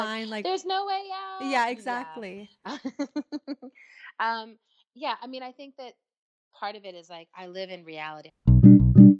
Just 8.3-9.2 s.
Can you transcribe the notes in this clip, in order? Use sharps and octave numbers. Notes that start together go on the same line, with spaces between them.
B1
B2 G3 D4
B1
B2 G3 D4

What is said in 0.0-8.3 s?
find like. There's no way out. Yeah, exactly. Yeah. um. Yeah, I mean, I think that part of it is like I live in reality.